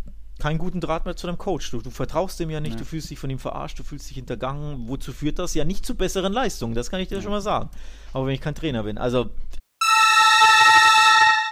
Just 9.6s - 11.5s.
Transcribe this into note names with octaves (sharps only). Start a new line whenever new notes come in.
A5 E6 A#6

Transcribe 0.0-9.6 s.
keinen guten Draht mehr zu deinem Coach. Du, du vertraust dem ja nicht, du fühlst dich von ihm verarscht, du fühlst dich hintergangen. Wozu führt das? Ja, nicht zu besseren Leistungen, das kann ich dir schon mal sagen. Aber wenn ich kein Trainer bin, also